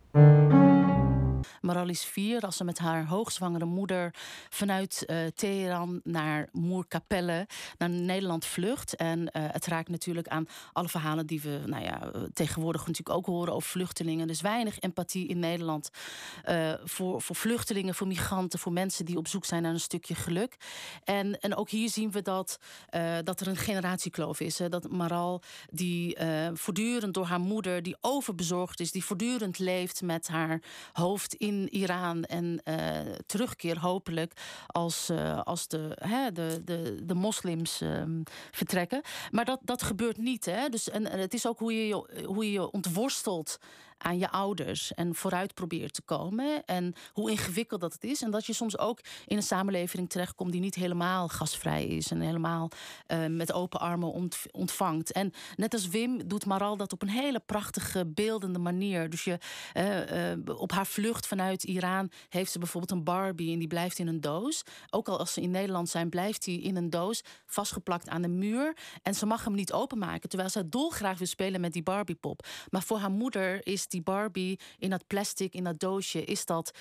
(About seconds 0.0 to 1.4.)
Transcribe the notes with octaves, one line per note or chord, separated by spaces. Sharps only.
D3 D#3
F#3 C#4
C2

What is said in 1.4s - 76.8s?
Maral is vier als ze met haar hoogzwangere moeder vanuit uh, Teheran naar Moerkapelle naar Nederland vlucht. En uh, het raakt natuurlijk aan alle verhalen die we nou ja, tegenwoordig natuurlijk ook horen over vluchtelingen. Dus weinig empathie in Nederland uh, voor, voor vluchtelingen, voor migranten, voor mensen die op zoek zijn naar een stukje geluk. En, en ook hier zien we dat, dat dat er een generatiekloof is. Hè? Dat Maral, die uh, voortdurend door haar moeder, die overbezorgd is, die voortdurend leeft met haar hoofd in Iran en uh, terugkeer hopelijk als, uh, als de, hè, de, de, de moslims ehm, vertrekken. Maar dat, dat gebeurt niet. Hè? Dus, en, het is ook hoe je, hoe je je ontworstelt aan je ouders en vooruit probeert te komen. En hoe ingewikkeld dat het is. En dat je soms ook in een samenleving terechtkomt die niet helemaal gasvrij is en helemaal met open armen ontvangt. En net als Wim doet Maral dat op een hele prachtige, beeldende manier. Dus je, uh, uh, op haar vlucht vanuit Iran heeft ze bijvoorbeeld een Barbie en die blijft in een doos. Ook al als ze in Nederland zijn, blijft die in een doos vastgeplakt aan de muur. En ze mag hem niet openmaken, terwijl ze dolgraag wil spelen met die Barbiepop. Maar voor haar moeder is die Barbie in dat plastic, in dat doosje, is dat